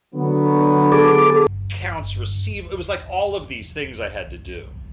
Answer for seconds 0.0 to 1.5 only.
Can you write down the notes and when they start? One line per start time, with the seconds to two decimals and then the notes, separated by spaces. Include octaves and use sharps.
0.15 D3 F#3 B3
0.92 G#4 A4 D6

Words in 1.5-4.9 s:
accounts receive. It was like all of these things I had to do,